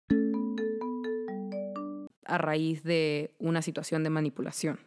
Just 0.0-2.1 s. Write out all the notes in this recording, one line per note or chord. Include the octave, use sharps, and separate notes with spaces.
A3 C#4 A4
B3
A4
B3
A4
G3
D5
D4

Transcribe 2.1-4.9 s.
a raíz de una situación de manipulación.